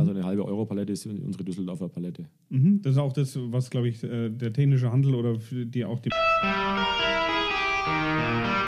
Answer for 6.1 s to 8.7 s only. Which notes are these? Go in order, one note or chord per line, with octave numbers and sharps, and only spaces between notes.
E5
G3
A#4
E4
G#4
G4
D#3
A#2
G3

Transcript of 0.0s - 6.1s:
Also eine halbe Euro-Palette ist unsere Düsseldorfer Palette. Mhm. Das ist auch das, was, glaube ich, äh, der technische Handel oder die auch die